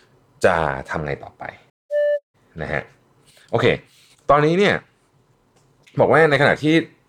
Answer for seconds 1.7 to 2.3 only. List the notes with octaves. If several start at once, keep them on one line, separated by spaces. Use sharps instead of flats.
D5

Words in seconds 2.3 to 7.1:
นะฮะโอเคตอนนี้เนี่ยบอกว่าในขณะที่